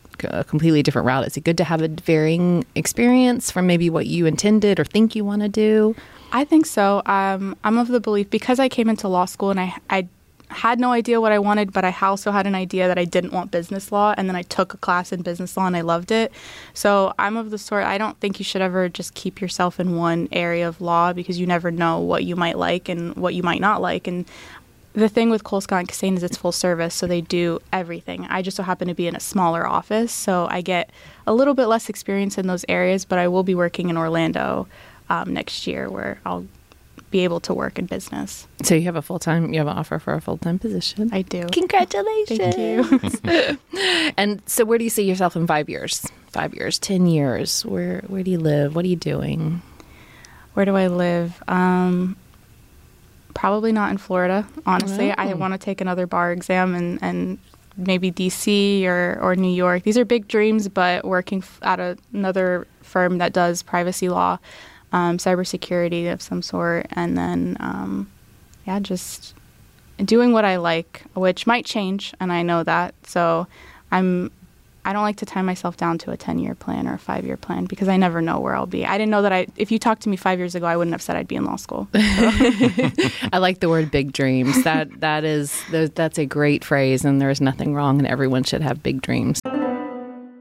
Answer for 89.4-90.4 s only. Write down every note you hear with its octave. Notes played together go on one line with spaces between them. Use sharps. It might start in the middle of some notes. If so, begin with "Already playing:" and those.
C4
D4
B3